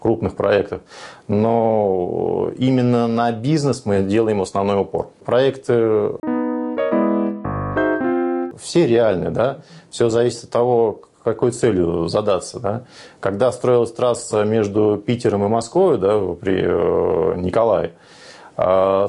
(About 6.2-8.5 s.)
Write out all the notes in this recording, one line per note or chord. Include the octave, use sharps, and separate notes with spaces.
B3 D#4
A#4 C#5 D#5
G#3 B3 E4 D5 D#5
G1
D#4 F#4 G#4 C5 E5 G6
C4 F4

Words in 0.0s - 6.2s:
крупных проектах, но именно на бизнес мы делаем основной упор. Проекты